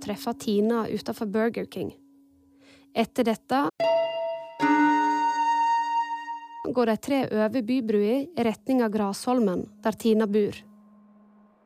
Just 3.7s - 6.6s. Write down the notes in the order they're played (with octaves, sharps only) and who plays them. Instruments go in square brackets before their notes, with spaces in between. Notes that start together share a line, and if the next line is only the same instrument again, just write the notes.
[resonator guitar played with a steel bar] E5 A#5
[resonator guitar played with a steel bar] D4 G#4 C#5 [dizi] A#5